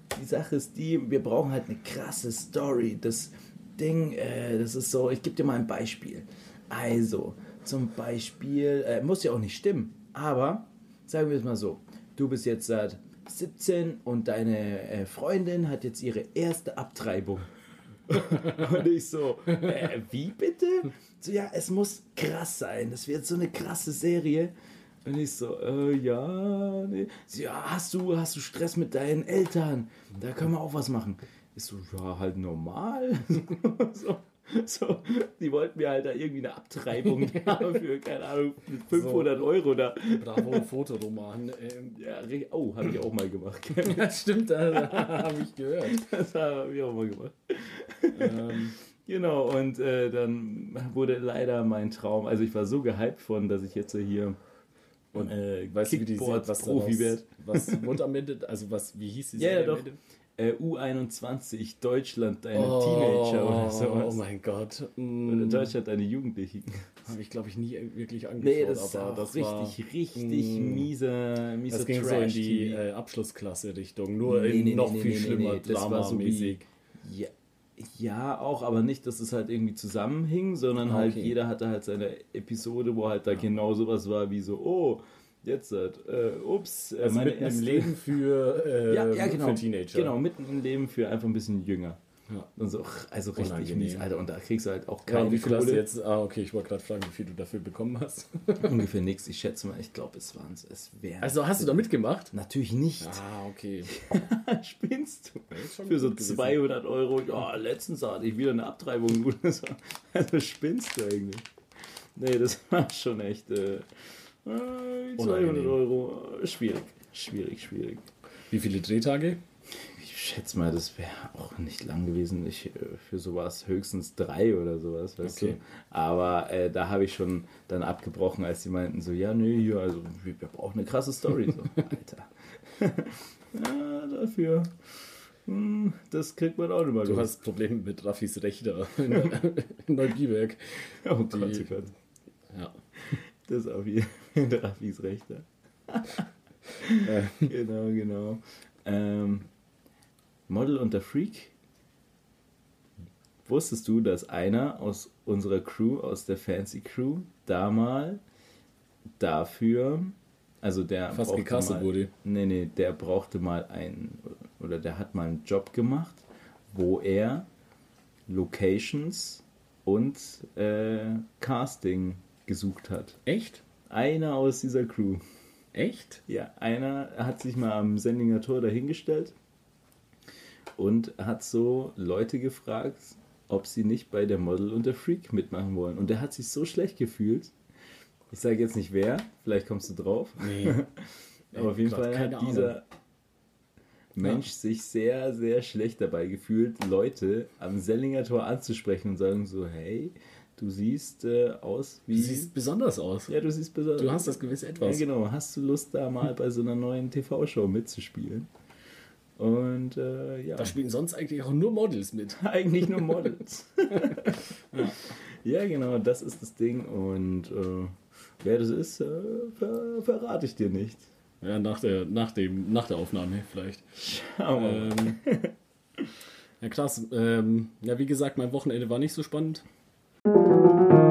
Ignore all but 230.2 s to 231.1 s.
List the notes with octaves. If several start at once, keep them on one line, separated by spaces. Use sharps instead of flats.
G#3
F3 G3
G3
E3 F#3
F3
F#3
D#3 F3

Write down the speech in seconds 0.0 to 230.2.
die Sache ist die, wir brauchen halt eine krasse Story. Das Ding, äh, das ist so, ich gebe dir mal ein Beispiel. Also, zum Beispiel, äh, muss ja auch nicht stimmen, aber sagen wir es mal so, du bist jetzt seit 17 und deine äh, Freundin hat jetzt ihre erste Abtreibung. und ich so, äh, wie bitte? So, ja, es muss krass sein. Das wird so eine krasse Serie. Und ich so, äh, ja, nee. Sie, ja, hast du, hast du Stress mit deinen Eltern? Da können wir auch was machen. Ich so, ja, halt normal. so, so, die wollten mir halt da irgendwie eine Abtreibung für, keine Ahnung, 500 Euro da. Bravo, Fotoroman. Ähm, Ja, oh, habe ich auch mal gemacht. ja, stimmt, das habe ich gehört. Das habe ich auch mal gemacht. Ähm, Genau, und äh, dann wurde leider mein Traum, also ich war so gehypt von, dass ich jetzt hier und äh, weißt du, wie die was Profi daraus- werde. Was wurde am Ende, also was, wie hieß die Ja, ja, doch. Äh, U21 Deutschland, deine Teenager oder sowas. Oh mein Gott. Oder Mm, Deutschland, deine Jugendlichen. habe ich, glaube ich, nie wirklich angeschaut. Nee, das aber das richtig, war, richtig Mm. mieser, mieser Das ging so in die äh, Abschlussklasse-Richtung, nur Nee, in nee, noch nee, viel schlimmer, nee, das war so dramamäßig. Ja, ja, auch, aber nicht, dass es halt irgendwie zusammenhing, sondern Ah, halt okay. jeder hatte halt seine Episode, wo halt da genau sowas war wie so, oh, jetzt halt, äh, ups, äh, also mitten im Leben für, äh, ja, ja, genau, für Teenager. Genau, mitten im Leben für einfach ein bisschen jünger. Ja. Und so, also richtig Unangenehm. mies, Alter. Und da kriegst du halt auch Ja, keine und wie viel hast du jetzt? Ah, okay, ich wollte gerade fragen, wie viel du dafür bekommen hast. Ungefähr nichts. Ich schätze mal, ich glaube, es waren es wären. Also hast du da mitgemacht? Natürlich nicht. Ah, okay. Spinnst du? Für so gut gewesen. 200 Euro. Ja, letztens hatte ich wieder eine Abtreibung. Also spinnst du eigentlich? Nee, das war schon echt. Äh, äh, 200 Unangenehm. Euro. äh, Schwierig. Schwierig, schwierig. Wie viele Drehtage? Ich schätze mal, das wäre auch nicht lang gewesen. Ich, äh, für sowas höchstens drei oder sowas, weißt Okay. du. Aber äh, da habe ich schon dann abgebrochen, als die meinten so, ja, nee, hier, also wir, brauchen eine krasse Story. So, Alter. ja, dafür. hm, Das kriegt man auch nicht mal Du los. hast Probleme mit Raffis Rechter in, in Neubiberg. Oh Gott, oh die- Gott. Ja. Das ist auf jeden Fall Rafis Rechter. genau, genau. Ähm, Model und der Freak. Wusstest du, dass einer aus unserer Crew, aus der Fancy Crew, da mal dafür, also der Fast gecastet mal, wurde. Nee, nee, der brauchte mal einen, oder der hat mal einen Job gemacht, wo er Locations und äh, Casting gesucht hat. Echt? Einer aus dieser Crew. Echt? Ja, einer hat sich mal am Sendinger Tor dahingestellt und hat so Leute gefragt, ob sie nicht bei der Model und der Freak mitmachen wollen. Und der hat sich so schlecht gefühlt. Ich sage jetzt nicht wer, vielleicht kommst du drauf. Nee. Aber auf jeden Fall hat dieser Mensch sich sehr, sehr schlecht dabei gefühlt, Leute am Sellinger Tor anzusprechen und sagen so, hey, du siehst äh, aus wie... Du siehst besonders aus. ja, du siehst besonders... Du hast das gewisse Ja, Etwas. genau. Hast du Lust, da mal bei so einer neuen TV-Show mitzuspielen? Und äh, ja, Da spielen sonst eigentlich auch nur Models mit. eigentlich nur Models. ja. genau, das ist das Ding. Und äh, wer das ist, äh, ver verrate ich dir nicht. Ja, nach der, nach dem, nach der Aufnahme vielleicht. Schauen wir mal. Ähm, ja, krass. Ähm, ja, wie gesagt, mein Wochenende war nicht so spannend.